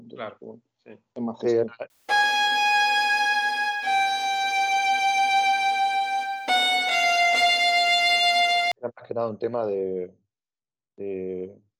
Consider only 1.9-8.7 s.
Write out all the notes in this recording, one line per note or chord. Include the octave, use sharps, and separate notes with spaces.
G#5
G5
F#5
F5
F5